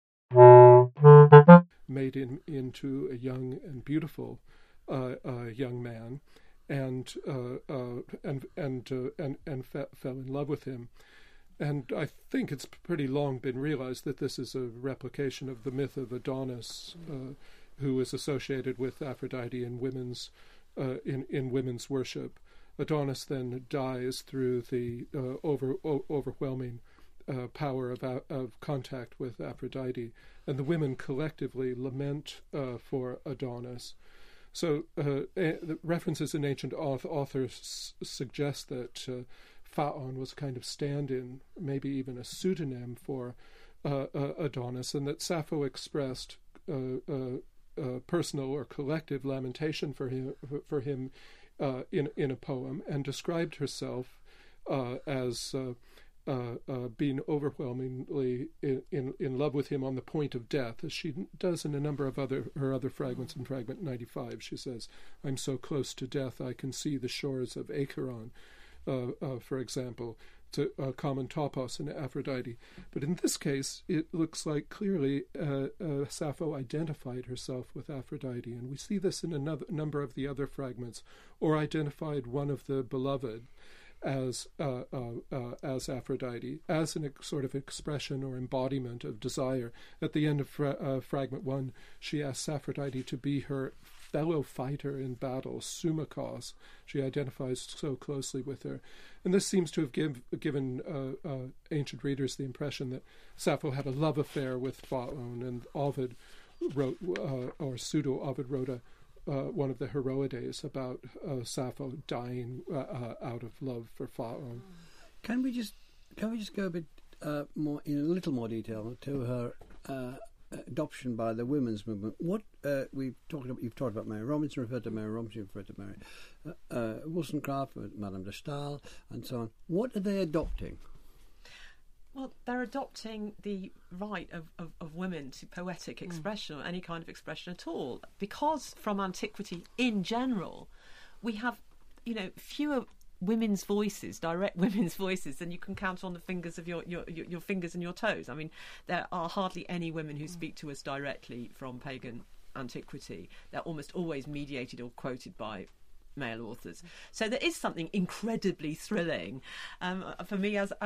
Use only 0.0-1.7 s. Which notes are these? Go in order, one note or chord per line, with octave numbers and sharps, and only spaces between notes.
B2
D3
D3
F3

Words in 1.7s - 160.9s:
made him into a young and beautiful uh, uh, young man. and uh, uh, and and uh, and and fe- fell in love with him. And I think it's pretty long been realized that this is a replication of the myth of Adonis, uh, who is associated with Aphrodite in women's in in women's worship. Adonis then dies through the uh, over o- overwhelming uh, power of of contact with Aphrodite, and the women collectively lament uh, for Adonis. So, uh, a- references in ancient authors s- suggest that uh, Phaon was a kind of stand-in, maybe even a pseudonym for uh, uh, Adonis, and that Sappho expressed uh, personal or collective lamentation for him for him in in a poem, and described herself as. Uh, uh, being overwhelmingly in, in, in love with him on the point of death, as she does in a number of other her other fragments. In fragment ninety five, she says, "I'm so close to death, I can see the shores of Acheron." uh, uh, for example, to uh, common topos and Aphrodite. But in this case, it looks like clearly uh, uh, Sappho identified herself with Aphrodite, and we see this in a number of the other fragments, or identified one of the beloved as uh, uh, uh, as Aphrodite, as an ex- sort of expression or embodiment of desire. At the end of fra- fragment one, she asks Aphrodite to be her fellow fighter in battle, Sumakos. She identifies so closely with her. And this seems to have give, given uh, uh, ancient readers the impression that Sappho had a love affair with Phaon, and Ovid wrote, uh, or pseudo Ovid wrote a, uh, one of the Heroides about uh, Sappho dying uh, out of love for Phaon. Can we just can we just go a bit more in a little more detail to her adoption by the women's movement. What uh, we've talked about, you've talked about Mary Robinson, referred to Mary Robinson, referred to Mary uh, uh, Wollstonecraft, Madame de Stael, and so on. What are they adopting? Well, they're adopting the right of, of, of women to poetic hmm. expression mm. or any kind of expression at all. Because from antiquity in general, we have, you know, fewer women's voices, direct women's voices, and you can count on the fingers of your, your, your, fingers and your toes. I mean, there are hardly any women who speak to us directly from pagan antiquity. They're almost always mediated or quoted by male authors. So there is something incredibly thrilling um, for me as